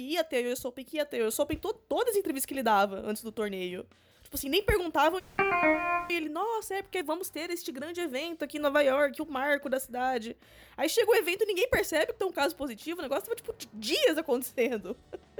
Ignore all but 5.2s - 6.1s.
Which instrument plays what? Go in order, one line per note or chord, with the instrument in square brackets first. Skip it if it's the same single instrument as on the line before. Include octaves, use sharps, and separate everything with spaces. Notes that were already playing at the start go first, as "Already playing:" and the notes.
[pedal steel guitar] G4
F4
D#4
F4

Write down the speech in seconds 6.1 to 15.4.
e ele, nossa, é porque vamos ter este grande evento aqui em Nova York, o marco da cidade. Aí chega o evento e ninguém percebe que tem um caso positivo, o negócio tava, tipo, dias acontecendo.